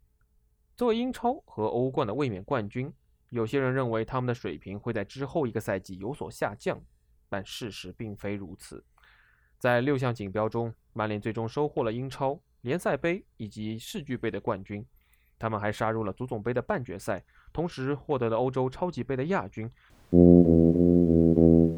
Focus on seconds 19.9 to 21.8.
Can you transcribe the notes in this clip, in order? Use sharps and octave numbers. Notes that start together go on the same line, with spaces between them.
F2
E2
F2
E2
E2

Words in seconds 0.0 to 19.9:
作为英超和欧冠的卫冕冠军。有些人认为他们的水平会在之后一个赛季有所下降，但事实并非如此。在六项锦标中，曼联最终收获了英超、联赛杯以及世俱杯的冠军。他们还杀入了足总杯的半决赛，同时获得了欧洲超级杯的亚军，